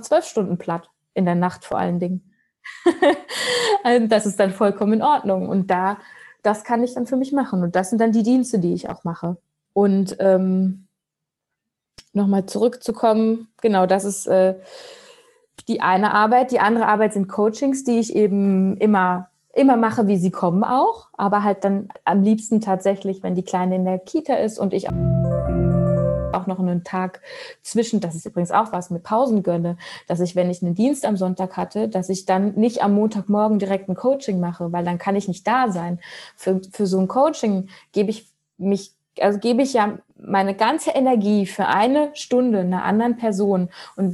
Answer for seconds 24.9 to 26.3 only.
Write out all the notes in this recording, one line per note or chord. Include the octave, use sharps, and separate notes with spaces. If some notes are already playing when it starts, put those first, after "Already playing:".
Already playing: C2 C3 F3 E5
C5
D5
E5
C2 C3 F3 F5
D5
D5
C5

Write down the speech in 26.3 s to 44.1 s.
auch noch einen Tag zwischen, das ist übrigens auch was mit Pausen gönne, dass ich, wenn ich einen Dienst am Sonntag hatte, dass ich dann nicht am Montagmorgen direkt ein Coaching mache, weil dann kann ich nicht da sein. Für, für so ein Coaching gebe ich mich also gebe ich ja meine ganze Energie für eine Stunde einer anderen Person und